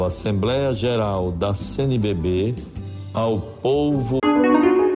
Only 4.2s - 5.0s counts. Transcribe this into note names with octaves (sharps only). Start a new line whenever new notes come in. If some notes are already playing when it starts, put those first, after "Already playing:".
D4 G#4
B3
F#4
D4 D#4
F4 F#4
G#4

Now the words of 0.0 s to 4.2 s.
Assembleia Geral da CNBB ao povo